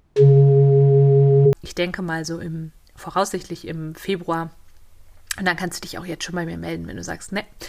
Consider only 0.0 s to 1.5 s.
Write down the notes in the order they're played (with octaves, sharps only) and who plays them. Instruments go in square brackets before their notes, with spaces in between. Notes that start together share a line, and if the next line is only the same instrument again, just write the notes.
[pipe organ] C#3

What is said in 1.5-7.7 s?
Ich denke mal so im, voraussichtlich im Februar. Und dann kannst du dich auch jetzt schon bei mir melden, wenn du sagst, ne,